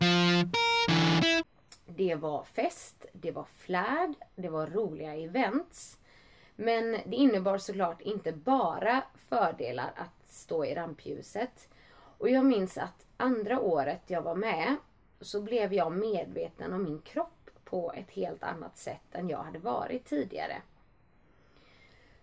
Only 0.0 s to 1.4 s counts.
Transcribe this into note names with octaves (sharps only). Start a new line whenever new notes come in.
F3
A#4
D3 E3
E4